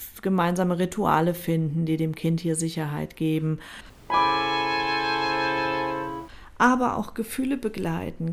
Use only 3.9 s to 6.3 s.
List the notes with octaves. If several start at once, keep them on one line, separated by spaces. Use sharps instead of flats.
C#3 E4 A4 C5 G#5 B5 D6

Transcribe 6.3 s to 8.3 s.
aber auch Gefühle begleiten.